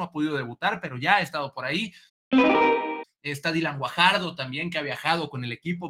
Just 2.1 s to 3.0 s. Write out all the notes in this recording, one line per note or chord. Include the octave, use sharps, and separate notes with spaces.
C4
B4
D#4
G4
A#4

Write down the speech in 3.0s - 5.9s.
Está Dylan Guajardo también, que ha viajado con el equipo.